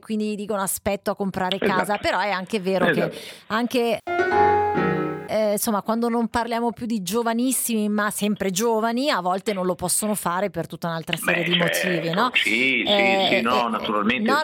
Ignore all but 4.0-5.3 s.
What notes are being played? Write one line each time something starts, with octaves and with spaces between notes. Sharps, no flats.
F4
F#4
F#2 G#4
D#3 F#3